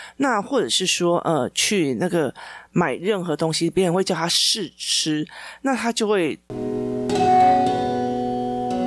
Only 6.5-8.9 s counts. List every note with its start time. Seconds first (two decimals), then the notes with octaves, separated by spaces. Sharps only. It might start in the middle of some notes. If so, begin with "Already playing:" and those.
Already playing: B2 G#3 D#4
7.09 G#4
7.15 F#4
7.40 C#4
7.66 B3
8.70 F#3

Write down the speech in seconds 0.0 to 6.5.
那或者是说呃去那个买任何东西，别人会叫他试吃，那他就会。